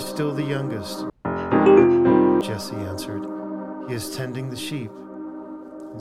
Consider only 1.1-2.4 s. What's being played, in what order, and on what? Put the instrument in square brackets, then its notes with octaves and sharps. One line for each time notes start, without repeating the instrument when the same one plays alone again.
[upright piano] F1
F2 D#3 G#3
[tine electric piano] G4
[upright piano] C3 [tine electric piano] F4
[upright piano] D#3 G3 C4